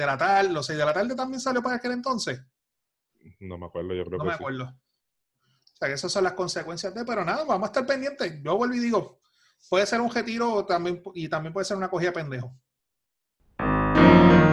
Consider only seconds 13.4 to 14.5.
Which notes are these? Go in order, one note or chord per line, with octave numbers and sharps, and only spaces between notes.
G#1
F#2 F3 A#3 D#4
D#3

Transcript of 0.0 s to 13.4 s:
la tarde los seis de la tarde también salió para aquel entonces no me acuerdo yo creo no que me acuerdo O sea, que esas son las consecuencias de, pero nada, vamos a estar pendientes. Yo vuelvo y digo, puede ser un retiro también, y también puede ser una cogida pendejo.